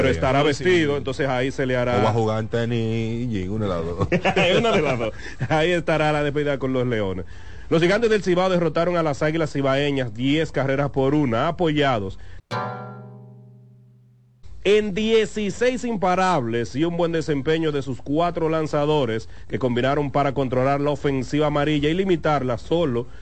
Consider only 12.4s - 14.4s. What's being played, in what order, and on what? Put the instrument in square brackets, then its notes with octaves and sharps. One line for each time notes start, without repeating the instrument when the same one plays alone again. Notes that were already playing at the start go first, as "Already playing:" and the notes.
[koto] B2 G3 G#3